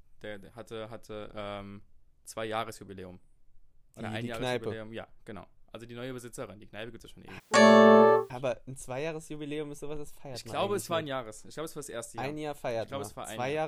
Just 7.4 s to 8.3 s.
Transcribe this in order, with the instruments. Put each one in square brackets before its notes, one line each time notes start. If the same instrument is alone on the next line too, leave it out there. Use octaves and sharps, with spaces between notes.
[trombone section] A#2 G4 A4 [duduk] A3 [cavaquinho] C#5 D5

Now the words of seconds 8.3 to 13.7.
Aber ein Zweijahresjubiläum ist sowas, das feiert ich glaube, es war ein. Jahres. Ich glaube, es war das erste Jahr. Ein Jahr feiert Ich glaube, es war ein Zwei Jahr.